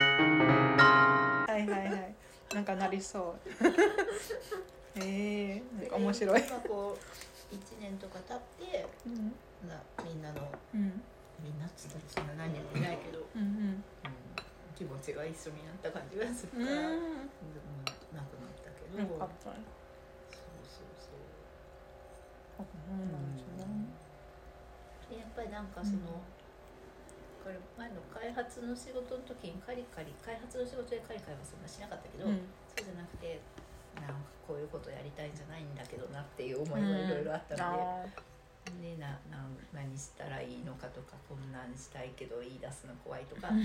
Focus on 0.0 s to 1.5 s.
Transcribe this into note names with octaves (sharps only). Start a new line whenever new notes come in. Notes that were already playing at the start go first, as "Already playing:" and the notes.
Already playing: C#3 F#6 A#6 C#7 F#7
D#3
C3
C#3
C#3 C6 F6 A#6